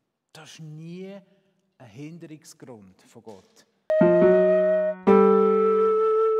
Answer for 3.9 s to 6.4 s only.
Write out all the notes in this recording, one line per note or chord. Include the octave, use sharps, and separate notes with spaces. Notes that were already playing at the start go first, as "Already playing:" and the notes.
Already playing: D#5
F3
F#3
G3 A4